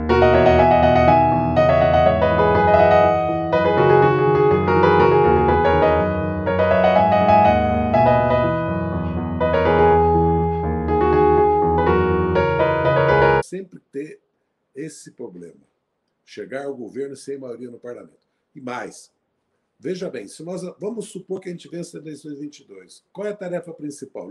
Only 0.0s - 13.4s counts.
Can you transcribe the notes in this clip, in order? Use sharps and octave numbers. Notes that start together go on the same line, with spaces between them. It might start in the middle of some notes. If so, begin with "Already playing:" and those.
Already playing: D#2
B2 F#4 A#4
D#5 F#5
E2 C#5 E5
D#5 F#5
E2 E5 G#5
D#5 F#5
B2 D#5 F#5
D#5 F#5
D#3 E5 G#5
E2
C#3 D#5 F#5
C#5 E5
E2 D#5 F#5
D#5 F#5
G#2 C#5 E5
B4 D#5
E3
G#4 B4
F#2 G#4 B4
B4 D#5
E5
E3 D#5 F#5
D#5 F#5
E3
E3
F#2 B4 D#5
G#4 B4
C#3 F#4 A#4
G#4
D#3 F#4
G#4
D#3
G#4
F#2 G#4
F#4 A#4
E3
G#4 B4
C#3 F#4 A#4
G#4
D#2 F#4 A#4
G#4
E2 G#4 B4
A#4 C#5
D#3
B4 D#5
F#2
D#3
F#2 A#4 C#5
B4 D#5
F#2 C#5 E5
D#5 F#5
G#2 E5 G#5
D#5 F#5
G#2
E5 G#5
D#2 D#5 F#5
D#2
B2 E5 G#5
B4 D#5
B2
B4 D#5
E3
F#2
E2
E2
E2 B4 D#5
A#4 C#5
E2 G#4 B4
G#4
E2
E3
E3
D#2
D#3 G#4
F#4
D#3 G#4
D#3 G#4
E2
B4
F#2 F#4 A#4
E3
C#3 A#4 C#5
E3 B4 D#5
C#3 B4 D#5
A#4 C#5
C#2 G#4 B4
A#4 C#5